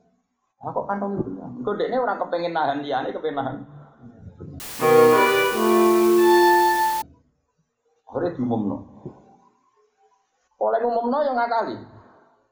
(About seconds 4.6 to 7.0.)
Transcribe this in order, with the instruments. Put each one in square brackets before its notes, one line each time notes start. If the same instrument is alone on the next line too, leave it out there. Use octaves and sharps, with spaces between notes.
[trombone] B2 [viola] D#3
[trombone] G4 [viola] B4 D5
[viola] A3 [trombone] F4
[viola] A5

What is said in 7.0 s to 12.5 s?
Ora diumumno. Oleh umumno yang ngakali.